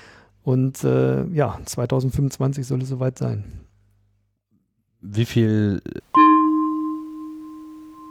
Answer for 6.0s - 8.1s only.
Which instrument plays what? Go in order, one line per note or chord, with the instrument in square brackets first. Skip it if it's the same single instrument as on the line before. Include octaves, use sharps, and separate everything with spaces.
[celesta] D#4 C6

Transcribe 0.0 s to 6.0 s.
Und äh, ja, 2025 soll es soweit sein wie viel,